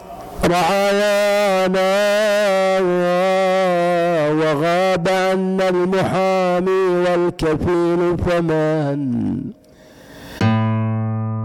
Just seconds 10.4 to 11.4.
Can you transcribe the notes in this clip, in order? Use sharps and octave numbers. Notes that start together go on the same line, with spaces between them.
A2